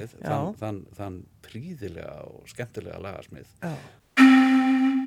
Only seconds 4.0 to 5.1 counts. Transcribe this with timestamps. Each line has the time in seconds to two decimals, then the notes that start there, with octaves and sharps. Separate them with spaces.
4.18 C4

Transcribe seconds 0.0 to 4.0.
lagið, Já, þann, þann, þann príðilega og skemmtilega lagasmið já,